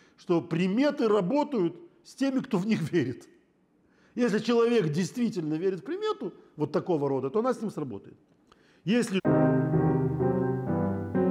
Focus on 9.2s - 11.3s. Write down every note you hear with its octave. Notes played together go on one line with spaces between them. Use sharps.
C3 D#3 A3 C4 D#4
E2 C3 D#3
C3 F#3 C4
G2 E3 B3
F#3 C4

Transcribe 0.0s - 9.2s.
что приметы работают с теми, кто в них верит. Если человек действительно верит в примету вот такого рода, то она с ним сработает. Если